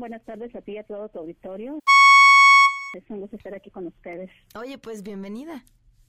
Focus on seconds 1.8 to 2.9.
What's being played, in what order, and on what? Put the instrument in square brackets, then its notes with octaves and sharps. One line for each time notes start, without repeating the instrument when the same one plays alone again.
[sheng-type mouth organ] C#6